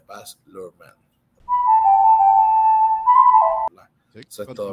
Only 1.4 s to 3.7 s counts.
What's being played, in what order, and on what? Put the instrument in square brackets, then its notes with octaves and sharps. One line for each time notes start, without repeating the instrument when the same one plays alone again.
[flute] B5
A5
G5
A5
G5
A5
B5
C6
B5
A5
E5